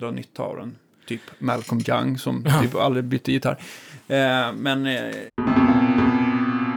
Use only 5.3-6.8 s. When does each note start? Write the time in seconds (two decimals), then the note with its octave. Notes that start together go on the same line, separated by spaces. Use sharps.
5.38 B2
5.47 C3
5.56 B2
5.68 A#2
5.98 B2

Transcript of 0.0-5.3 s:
dra nytta av den. Typ Malcolm Young som Ja. typ aldrig bytte gitarr. Eh, men eh,